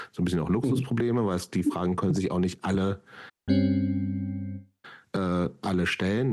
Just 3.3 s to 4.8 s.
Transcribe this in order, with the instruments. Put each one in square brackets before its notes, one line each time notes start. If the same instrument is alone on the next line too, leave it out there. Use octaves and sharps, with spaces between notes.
[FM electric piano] G2 G3 C4 C#4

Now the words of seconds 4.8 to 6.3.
äh, alle stellen.